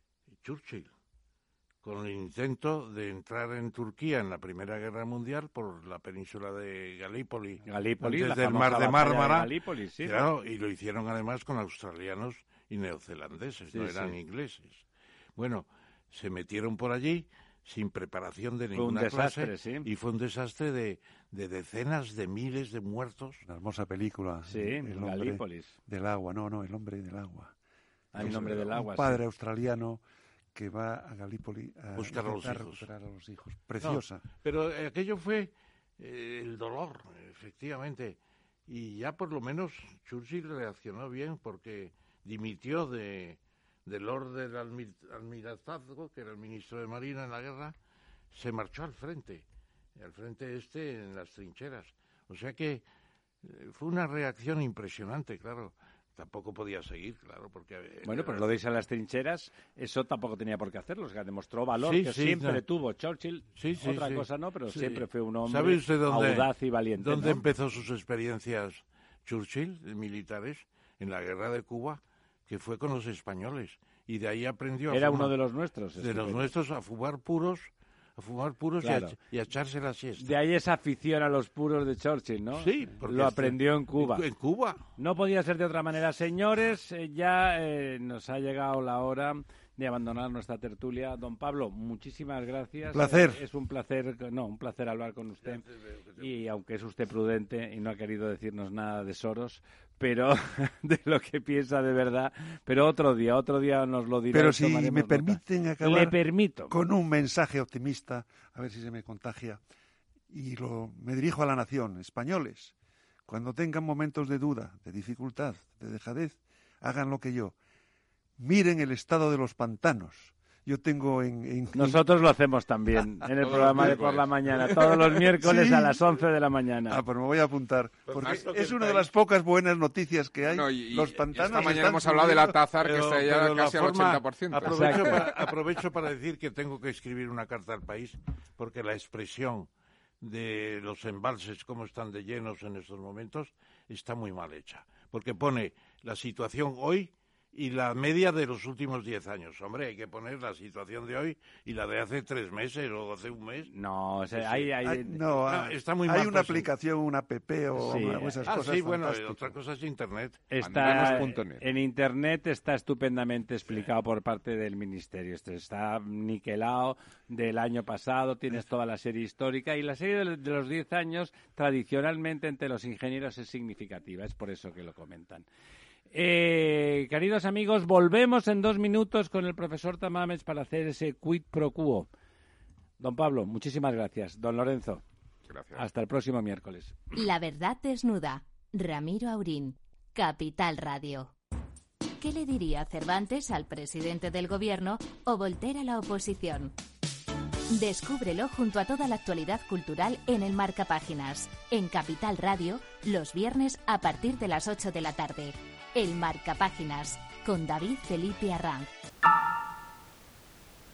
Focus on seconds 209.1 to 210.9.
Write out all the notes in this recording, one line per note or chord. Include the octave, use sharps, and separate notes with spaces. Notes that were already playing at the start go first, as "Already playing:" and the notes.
A5 A#5 D6 E6 F6 A6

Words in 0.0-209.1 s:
Churchill, con el intento de entrar en Turquía en la Primera Guerra Mundial por la península de Galípoli, Galípoli desde el mar de Mármara, claro, y lo hicieron además con australianos y neozelandeses, no eran ingleses. Bueno, se metieron por allí, sin preparación de ninguna clase y fue un desastre de, de, decenas de miles de muertos. Una hermosa película. Sí, el hombre del agua, no, no, el hombre del agua. Ah, el nombre del agua. Un padre australiano que va a Galípoli a buscar a los hijos. a los hijos. Preciosa. pero aquello fue eh, el dolor, efectivamente. Y ya por lo menos Churchill reaccionó bien porque dimitió de, del Lord del Almirantazgo, que era el ministro de Marina en la guerra, se marchó al frente, al frente este en las trincheras. O sea que eh, fue una reacción impresionante, claro. Tampoco podía seguir, claro, porque... Eh, bueno, pero lo de a las trincheras, eso tampoco tenía por qué hacerlo. O sea, demostró valor que siempre tuvo Churchill. Sí, otra cosa no, pero siempre fue un hombre audaz y valiente. ¿Dónde empezó sus experiencias Churchill, militares? En la guerra de Cuba que fue con los españoles y de ahí aprendió. A Era uno de los nuestros. De los nuestros a fumar puros, a fumar puros y, a, echarse la siesta. De ahí esa afición a los puros de Churchill, ¿no? Sí, porque lo aprendió en Cuba. En, Cuba. No podía ser de otra manera, señores. Eh, ya eh, nos ha llegado la hora de abandonar nuestra tertulia. Don Pablo, muchísimas gracias. Placer. Es un placer, no, un placer hablar con usted. Y aunque es usted prudente y no ha querido decirnos nada de Soros, pero de lo que piensa de verdad, pero otro día, otro día nos lo dirá. Pero si me permiten acabar Le permito. con un mensaje optimista, a ver si se me contagia, y lo, me dirijo a la nación, españoles, cuando tengan momentos de duda, de dificultad, de dejadez, hagan lo que yo, miren el estado de los pantanos. Yo tengo en, Nosotros lo hacemos también en el programa de por la mañana, todos los miércoles a las 11 de la mañana. Ah, pues me voy a apuntar, pues es una de las pocas buenas noticias que hay. los pantanos esta mañana hemos hablado de la Tazar, que está ya casi al 80%. Aprovecho para, aprovecho para decir que tengo que escribir una carta al país, porque la expresión de los embalses, cómo están de llenos en estos momentos, está muy mal hecha. Porque pone la situación hoy y la media de los últimos 10 años. Hombre, hay que poner la situación de hoy y la de hace tres meses o hace un mes. No, o sea, hay, hay, no, ah, está muy hay una aplicación, una app o esas ah, cosas. Sí, bueno, otra cosa es Internet. Está, en Internet está estupendamente explicado por parte del Ministerio. Esto está niquelado del año pasado, tienes toda la serie histórica y la serie de los 10 años tradicionalmente entre los ingenieros es significativa. Es por eso que lo comentan. Eh, queridos amigos, volvemos en dos minutos con el profesor Tamames para hacer ese quid pro quo. Don Pablo, muchísimas gracias. Don Lorenzo, gracias. hasta el próximo miércoles. La verdad desnuda. Ramiro Aurín, Capital Radio. ¿Qué le diría Cervantes al presidente del gobierno o Voltaire a la oposición? Descúbrelo junto a toda la actualidad cultural en el Marca Páginas, en Capital Radio, los viernes a partir de las 8 de la tarde. El Marca Páginas, con David Felipe Arranz,